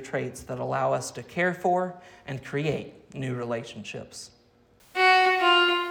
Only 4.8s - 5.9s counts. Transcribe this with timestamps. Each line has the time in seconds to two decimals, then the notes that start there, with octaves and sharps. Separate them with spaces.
4.96 F#4
5.41 F4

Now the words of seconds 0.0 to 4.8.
traits that allow us to care for and create new relationships.